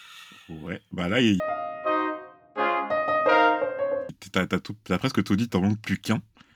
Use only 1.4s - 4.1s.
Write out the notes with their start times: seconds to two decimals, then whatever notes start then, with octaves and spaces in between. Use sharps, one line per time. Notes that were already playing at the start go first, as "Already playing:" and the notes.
Already playing: D#5
1.48 F5
1.83 D#4 F#4 C5 D#5
2.55 G#3 C#4 F4 G#4 C5
2.90 D#5
3.08 D#5
3.26 D#4 A#4 C5 F5
3.61 C5
3.79 C#5
3.91 C5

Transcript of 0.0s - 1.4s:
Ouais. Bah là,